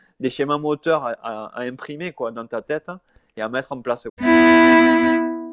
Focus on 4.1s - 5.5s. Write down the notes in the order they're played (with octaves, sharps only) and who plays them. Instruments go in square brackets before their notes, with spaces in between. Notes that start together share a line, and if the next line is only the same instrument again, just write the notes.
[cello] B3 E4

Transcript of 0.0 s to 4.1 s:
des schémas moteurs à, à- à imprimer quoi dans ta tête hein, et à mettre en place.